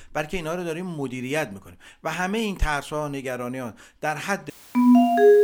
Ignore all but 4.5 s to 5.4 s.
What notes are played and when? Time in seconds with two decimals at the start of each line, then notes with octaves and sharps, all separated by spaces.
4.75 B3
4.95 F5
5.17 G#4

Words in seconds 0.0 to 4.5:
بلکه اینا رو داریم مدیریت می‌کنیم و همه این ترس ها نگرانی ها در حد